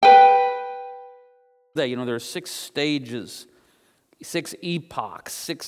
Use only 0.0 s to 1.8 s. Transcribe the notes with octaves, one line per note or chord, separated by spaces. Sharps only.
B4 G5